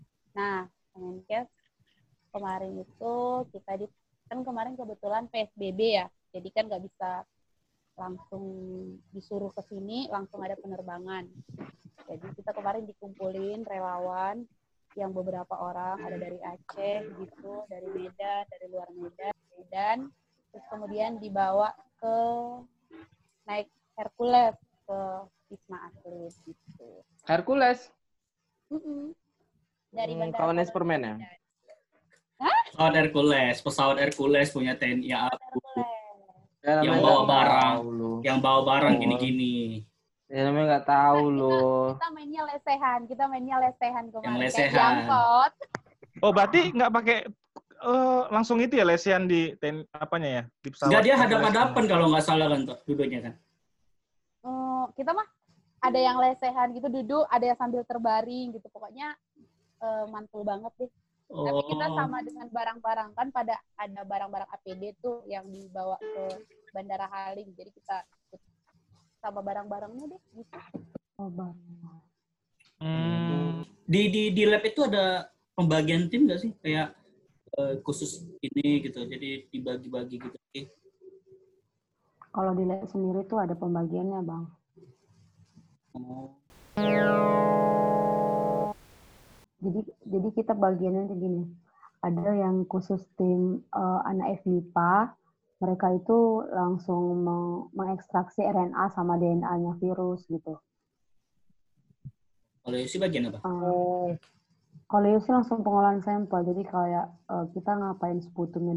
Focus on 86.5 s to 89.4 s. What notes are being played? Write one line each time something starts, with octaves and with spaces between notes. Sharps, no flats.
D3 E3 G#3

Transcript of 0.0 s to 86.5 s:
Nah, Kemenkes kemarin itu kita di kan kemarin kebetulan PSBB ya, jadi kan nggak bisa langsung disuruh ke sini, langsung ada penerbangan. Jadi kita kemarin dikumpulin relawan yang beberapa orang ada dari Aceh gitu, dari Medan, dari luar Medan, Medan, terus kemudian dibawa ke naik Hercules ke Wisma Atlet gitu. Hercules. Mm-mm. Dari Hmm, kawannya Pondok Superman ya? Medan. Pesawat Hercules, pesawat Hercules punya TNI AAU Hercules. Ya, Yang nggak bawa barang. tahu lu. yang bawa barang gini-gini. Ya namanya nggak tahu Kita- lu. Kita mainnya lesehan, kita mainnya lesehan kemarin. Yang lesehan. Oh, berarti nggak pakai eh, langsung itu ya lesian di ten, apanya ya di pesawat? Enggak dia hadap-hadapan kalau nggak salah kan tuh duduknya kan. Eh, kita mah ada yang lesehan gitu duduk, ada yang sambil terbaring gitu. Pokoknya eh, mantul banget deh. Tapi kita Oh. sama dengan barang-barang kan pada ada barang-barang APD tuh yang dibawa ke Bandara Halim. Jadi kita sama barang-barangnya deh gitu. Oh, Bang. Hmm. Di di di lab itu ada pembagian tim nggak sih? Kayak eh, khusus ini gitu. Jadi dibagi-bagi gitu. Oke. Kalau di lab sendiri tuh ada pembagiannya, Bang. Oh.